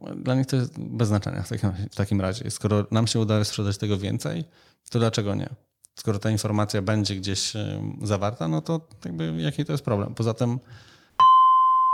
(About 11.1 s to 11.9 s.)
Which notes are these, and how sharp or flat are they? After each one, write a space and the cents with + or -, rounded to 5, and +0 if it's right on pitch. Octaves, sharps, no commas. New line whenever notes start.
C6 -15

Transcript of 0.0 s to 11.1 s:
dla nich to jest bez znaczenia w takim, w takim razie. Skoro nam się udaje sprzedać tego więcej, to dlaczego nie? Skoro ta informacja będzie gdzieś e, zawarta, no to jakby jaki to jest problem? Poza tym